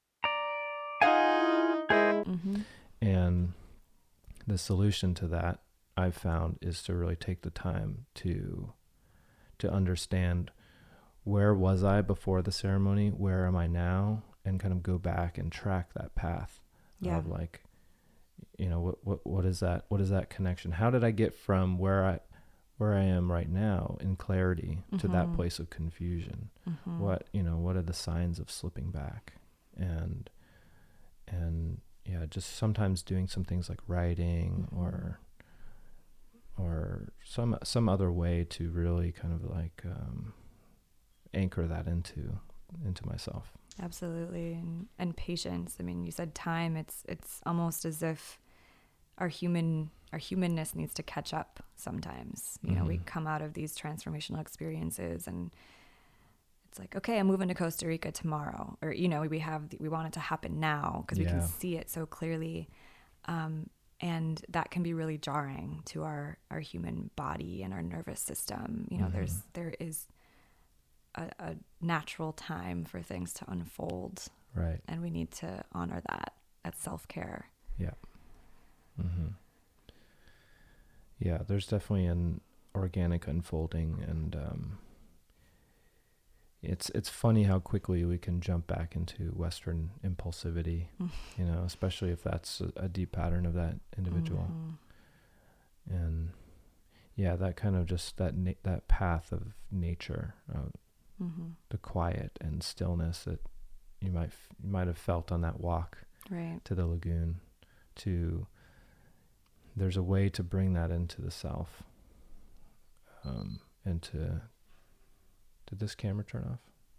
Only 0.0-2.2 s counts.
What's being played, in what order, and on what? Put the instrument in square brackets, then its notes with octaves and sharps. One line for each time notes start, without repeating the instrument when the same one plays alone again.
[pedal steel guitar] D5 A#5
[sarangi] D#4 [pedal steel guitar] F4 G#4 G#5 [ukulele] D#5 F5 F#5
[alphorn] E4
[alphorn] G#3 [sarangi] E4 [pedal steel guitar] G#4 C5 D#5 [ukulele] A#4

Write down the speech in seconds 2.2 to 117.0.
Mm-hmm. And the solution to that I've found is to really take the time to to understand where was I before the ceremony, where am I now, and kind of go back and track that path Yeah. of like you know what what what is that what is that connection? How did I get from where I where I am right now in clarity to that Mhm. place of confusion? Mhm. what you know what are the signs of slipping back and and yeah just sometimes doing some things like writing Mhm. or or some some other way to really kind of like um, anchor that into into myself. Absolutely, and, and patience. I mean, you said time. It's it's almost as if our human our humanness needs to catch up sometimes. You know, we Mhm. come out of these transformational experiences and it's like, okay, I'm moving to Costa Rica tomorrow, or you know, we have we want it to happen now because we Yeah. can see it so clearly, um, and that can be really jarring to our our human body and our nervous system. You know, there's Mhm. there is a, a natural time for things to unfold, Right. and we need to honor that. That's self care. Yeah. hmm Yeah, there's definitely an organic unfolding, and um, it's it's funny how quickly we can jump back into Western impulsivity. you know, especially if that's a, a deep pattern of that individual, Mhm. and yeah, that kind of just that na- that path of nature, uh, Mhm. the quiet and stillness that you might you might have felt on that walk Right. to the lagoon to there's a way to bring that into the self um, and to did this camera turn off